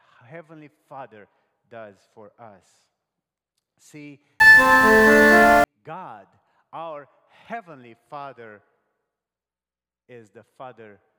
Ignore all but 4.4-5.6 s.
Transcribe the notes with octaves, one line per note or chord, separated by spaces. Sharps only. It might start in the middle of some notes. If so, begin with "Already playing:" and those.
Already playing: A5
C4
A3
D4
F4